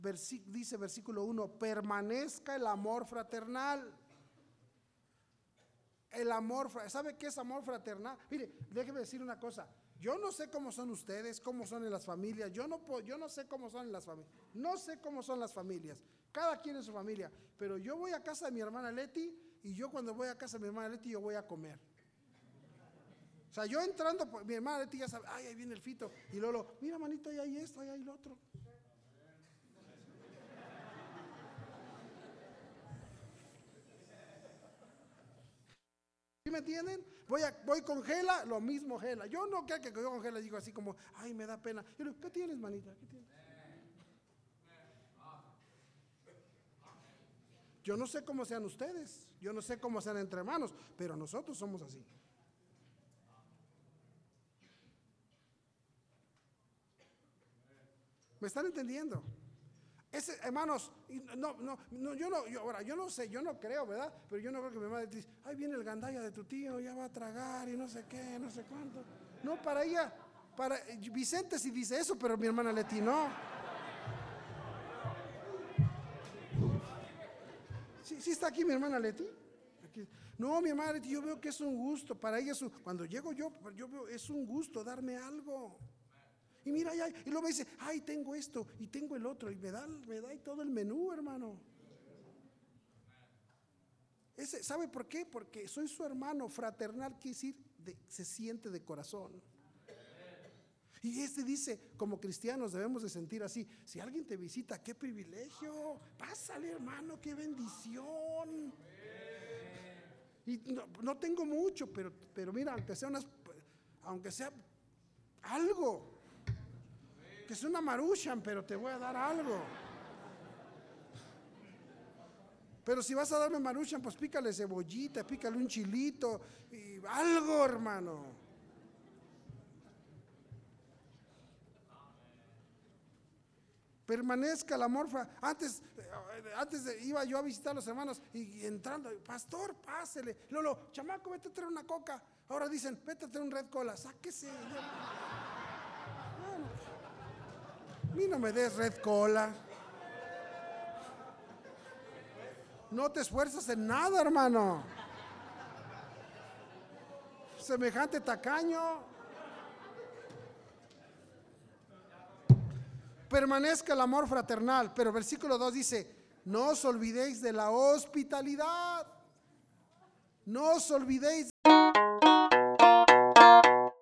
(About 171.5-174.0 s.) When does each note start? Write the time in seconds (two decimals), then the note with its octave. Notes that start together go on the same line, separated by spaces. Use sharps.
171.65 D#4 F#4
171.95 G#3
172.22 D#4 F#4
172.51 B2
172.79 A#3 F4
173.08 B2
173.36 A#3 F4
173.64 B2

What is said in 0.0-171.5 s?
dice versículo 1, permanezca el amor fraternal. El amor, ¿sabe qué es amor fraternal? Mire, déjeme decir una cosa. Yo no sé cómo son ustedes, cómo son en las familias. Yo no, yo no sé cómo son en las familias. No sé cómo son las familias. Cada quien en su familia. Pero yo voy a casa de mi hermana Leti y yo cuando voy a casa de mi hermana Leti yo voy a comer. O sea, yo entrando, mi hermana Leti ya sabe, ay, ahí viene el fito. Y luego, mira manito, ahí hay esto, ahí hay lo otro. ¿Sí me entienden? Voy, voy con Gela, lo mismo Gela. Yo no creo que yo con Gela digo así como, ay, me da pena. Yo digo, ¿qué tienes, manita? ¿Qué tienes? Yo no sé cómo sean ustedes, yo no sé cómo sean entre hermanos, pero nosotros somos así. ¿Me están entendiendo? Ese, hermanos, no, no, no, yo no, yo, ahora, yo no sé, yo no creo, ¿verdad? Pero yo no creo que mi madre dice, ay, viene el gandaya de tu tío, ya va a tragar y no sé qué, no sé cuánto. No, para ella, para Vicente sí dice eso, pero mi hermana Leti no. Sí, está aquí mi hermana Leti. No, mi hermana Leti, yo veo que es un gusto, para ella cuando llego yo, yo veo, es un gusto darme algo. Y mira, y luego me dice, ay, tengo esto y tengo el otro. Y me da, me da todo el menú, hermano. Ese, ¿Sabe por qué? Porque soy su hermano fraternal, quiere decir, se siente de corazón. Y este dice, como cristianos debemos de sentir así, si alguien te visita, qué privilegio, pásale hermano, qué bendición. Y no, tengo mucho, pero, pero mira, aunque sea, unas, aunque sea algo, que es una maruchan, pero te voy a dar algo. Pero si vas a darme maruchan, pues pícale cebollita, pícale un chilito y algo, hermano. Permanezca la morfa. Antes, antes iba yo a visitar a los hermanos y, entrando, pastor, pásele. Lolo, chamaco, vete a traer una coca. Ahora dicen, vete a traer un red cola, sáquese. A mí no me des red cola. No te esfuerzas en nada, hermano. Semejante tacaño. Permanezca el amor fraternal. Pero versículo 2 dice, no os olvidéis de la hospitalidad. No os olvidéis,